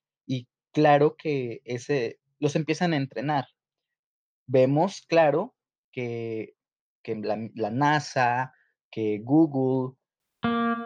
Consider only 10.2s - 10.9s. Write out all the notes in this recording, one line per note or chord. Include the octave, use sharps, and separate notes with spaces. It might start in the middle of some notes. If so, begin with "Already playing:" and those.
A#3